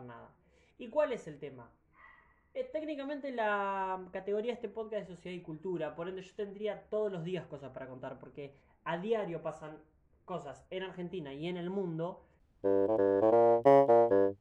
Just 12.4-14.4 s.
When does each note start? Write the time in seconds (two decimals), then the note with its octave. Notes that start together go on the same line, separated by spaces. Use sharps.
12.64 G2
12.88 A2
12.98 G2
13.21 A2
13.32 A#2
13.65 C#3
13.88 A#2
14.10 G2